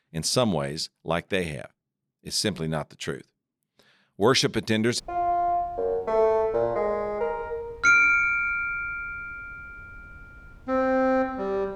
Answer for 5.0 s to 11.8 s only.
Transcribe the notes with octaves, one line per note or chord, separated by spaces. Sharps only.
F4
F#2
A3
A#2
G#3
A#4
F6 C#7 D7
C4
G3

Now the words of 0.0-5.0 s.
in some ways like they have. is simply not the truth. Worship attenders